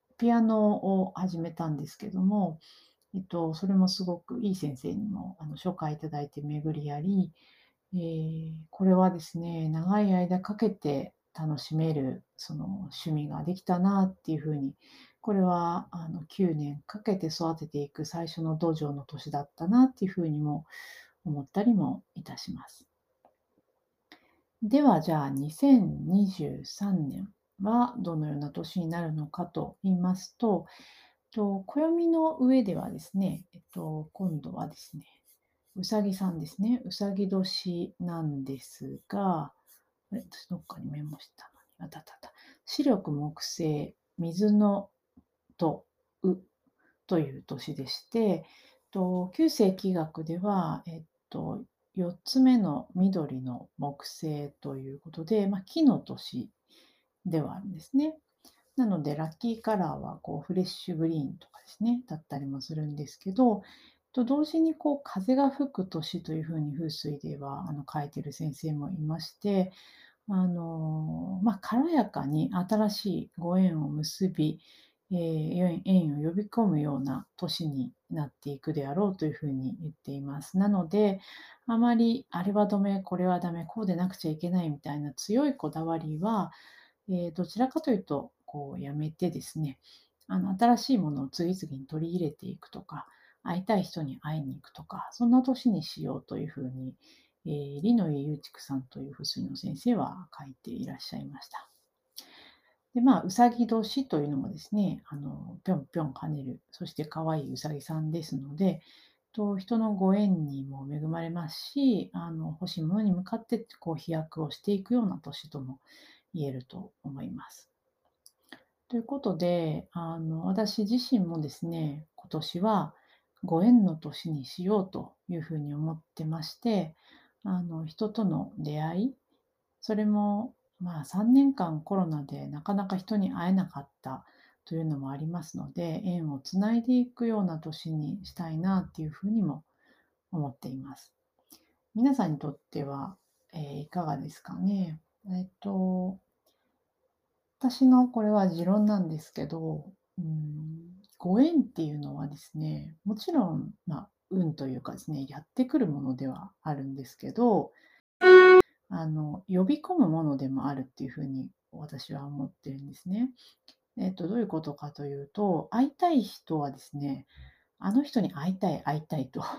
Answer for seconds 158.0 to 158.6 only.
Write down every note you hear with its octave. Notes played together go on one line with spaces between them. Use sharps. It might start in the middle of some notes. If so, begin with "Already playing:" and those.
F#4